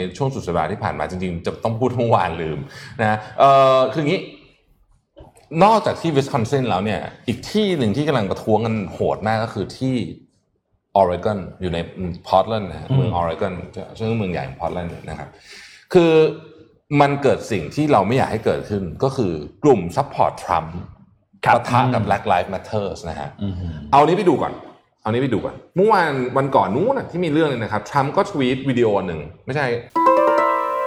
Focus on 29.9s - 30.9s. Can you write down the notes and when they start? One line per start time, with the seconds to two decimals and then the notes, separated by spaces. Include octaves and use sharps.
29.96 E4
30.06 C5
30.17 D5
30.27 A#4
30.38 E5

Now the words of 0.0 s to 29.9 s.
ช่วงสุดสัปดาห์ที่ผ่านมาจริงๆ จะต้องพูดเมื่อวานลืมนะเออคืองี้นอกจากที่วิสคอนซินแล้วเนี่ย อีกที่หนึ่งที่กำลังประท้วงกันโหดมากก็คือที่ออริกอนอยู่ในพอร์ตแลนด์นะฮะเมืองออริกอนซึ่งเมืองใหญ่ของพอร์ตแลนด์นะครับคือมันเกิดสิ่งที่เราไม่อยากให้เกิดขึ้นก็คือ กลุ่ม support ทรัมป์ ครับปะทะกับ Black Lives Matter นะฮะ เอานี้ไปดูก่อนเอานี้ไปดูก่อน เมื่อวานวันก่อนนู้นนะที่มีเรื่องนึงนะครับทรัมป์ก็ทวีตวิดีโอหนึ่ง ไม่ใช่